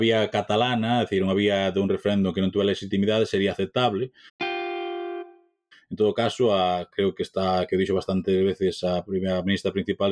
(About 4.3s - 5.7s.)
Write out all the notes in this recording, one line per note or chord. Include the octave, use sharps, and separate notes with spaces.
F4 G4